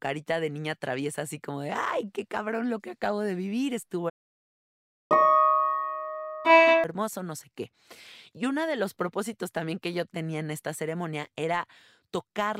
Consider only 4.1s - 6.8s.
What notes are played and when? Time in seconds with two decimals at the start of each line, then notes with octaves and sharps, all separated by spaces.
5.11 D#5 C#6
6.46 E4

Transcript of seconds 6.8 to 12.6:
hermoso, no sé qué. Y uno de los propósitos también que yo tenía en esta ceremonia era tocar